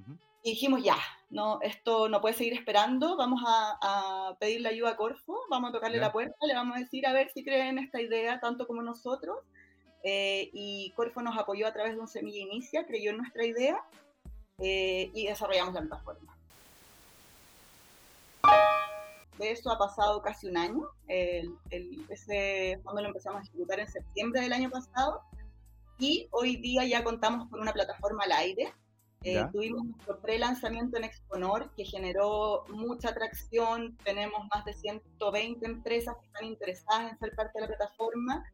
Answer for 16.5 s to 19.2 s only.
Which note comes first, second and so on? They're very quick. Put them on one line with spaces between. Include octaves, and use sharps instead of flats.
D6 G#5 D#5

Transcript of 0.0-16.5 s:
Y dijimos, ya, no, esto no puede seguir esperando, vamos a, pedirle ayuda a Corfo, vamos a tocarle la puerta, le vamos a decir a ver si creen esta idea tanto como nosotros. Eh, y Corfo nos apoyó a través de un semilla inicia, creyó en nuestra idea eh, y desarrollamos la plataforma.